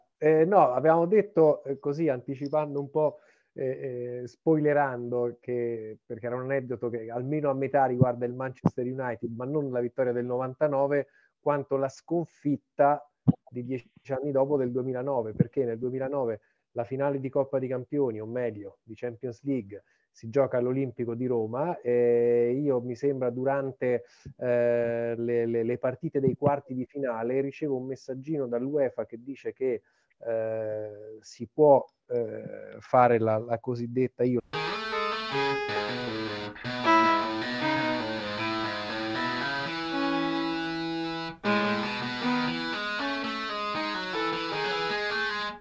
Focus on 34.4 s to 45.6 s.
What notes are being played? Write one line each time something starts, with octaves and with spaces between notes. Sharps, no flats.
D#3 G#4
A3
G#3 A4
A3
C#3 G#4
G#2
B2
A2
G#2
B2
A2 E4
G#2
A2
B2
C#3 D#4
C#3
B2
A2
G#2
A2 E4
G#2
A2
B2 E4
C#3
E3
C#4
A2 G#3
A2
B2
B2
D#3 B3
E3
G#3
A3 C#4
A3
G#3
G#3 D#4
F#3
E3 A4
E3
D#3 G#4
F#3
E3
G#3
A3
G#3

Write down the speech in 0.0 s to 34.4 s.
eh, no, abbiamo detto eh, così, anticipando un po', eh, eh, spoilerando, che, perché era un aneddoto che almeno a metà riguarda il Manchester United, ma non la vittoria del 99, quanto la sconfitta di dieci anni dopo del 2009, perché nel 2009 la finale di Coppa dei Campioni, o meglio, di Champions League, si gioca all'Olimpico di Roma. e io mi sembra durante eh, le, le, le, partite dei quarti di finale ricevo un messaggino dall'UEFA che dice che eh, si può eh, fare la, la, cosiddetta, io